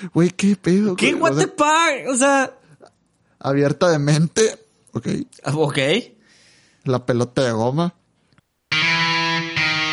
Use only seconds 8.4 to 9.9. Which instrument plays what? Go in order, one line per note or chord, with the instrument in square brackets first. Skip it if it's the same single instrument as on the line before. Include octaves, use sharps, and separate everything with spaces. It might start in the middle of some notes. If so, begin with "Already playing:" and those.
[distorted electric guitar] D#3
E3
D#3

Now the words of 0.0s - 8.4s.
Güey, qué pedo. ¿Qué? What O the sea, fuck? O sea, abierta de mente. Ok. ok. La pelota de goma.